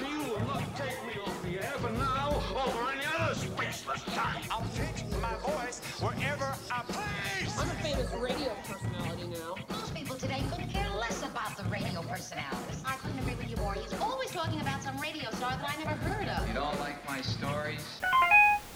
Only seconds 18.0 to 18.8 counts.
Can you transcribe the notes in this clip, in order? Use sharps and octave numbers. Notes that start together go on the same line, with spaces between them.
F#5
C6
F5
G#5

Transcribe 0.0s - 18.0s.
You will not take me off the air for now over any other spaceless time. I'll pitch my voice wherever I please. I'm a famous radio personality now. Most people today couldn't care less about the radio personalities. I couldn't agree with you more. He's always talking about some radio star that I never heard of. You don't like my stories?